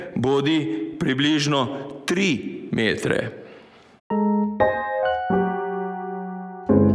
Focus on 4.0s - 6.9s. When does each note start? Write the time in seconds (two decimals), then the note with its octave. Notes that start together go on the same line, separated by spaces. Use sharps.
4.10 G#3 A4 A#5
4.60 C5 D#5 G#5 A#6
5.03 F#5 F#6
5.30 F#3 G4
6.69 G1 G#3 C4 C#4 E4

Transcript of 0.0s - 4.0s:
bodi približno tri metre.